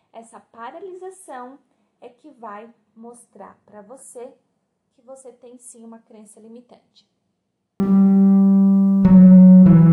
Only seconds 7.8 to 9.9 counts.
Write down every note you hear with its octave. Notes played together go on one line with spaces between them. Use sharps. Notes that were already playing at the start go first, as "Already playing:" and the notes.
Already playing: G3
F#3
E3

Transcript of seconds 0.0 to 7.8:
essa paralisação, é que vai mostrar para você que você tem sim uma crença limitante.